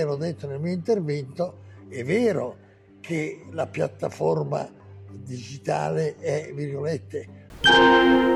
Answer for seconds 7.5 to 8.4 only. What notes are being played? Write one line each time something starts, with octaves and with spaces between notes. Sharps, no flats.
C4 F4 A#4 G#5 G6 G7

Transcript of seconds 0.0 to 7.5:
l'ho detto nel mio intervento, è vero che la piattaforma digitale è, virgolette,